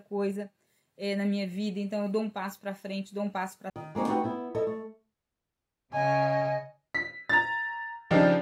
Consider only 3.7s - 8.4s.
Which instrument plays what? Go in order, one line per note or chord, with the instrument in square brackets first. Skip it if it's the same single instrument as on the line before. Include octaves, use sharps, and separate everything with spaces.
[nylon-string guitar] D#3
G#3 A#3 C4 D#4 F#4
A3 D#4 F#4 G4 B4
B3 E4
E4 A4 D#5
A3
[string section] C#3 [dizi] D#5 [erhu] G#5
[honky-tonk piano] B6
A#5 A6
C#3 F3 D4 D#4 F4 G4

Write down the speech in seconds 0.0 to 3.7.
coisa é, na minha vida, então eu dou um passo para frente, dou um passo para